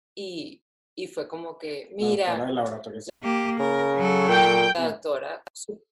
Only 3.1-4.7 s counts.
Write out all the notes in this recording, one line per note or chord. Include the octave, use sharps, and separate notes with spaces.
A#3 G4
C#3 A#4
F#3 A4
A#2 G5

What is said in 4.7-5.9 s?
la doctora,